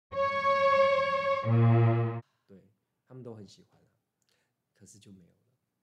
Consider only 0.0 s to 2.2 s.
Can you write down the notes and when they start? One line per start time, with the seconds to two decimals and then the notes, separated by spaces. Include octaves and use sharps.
0.16 C#5
1.49 A#2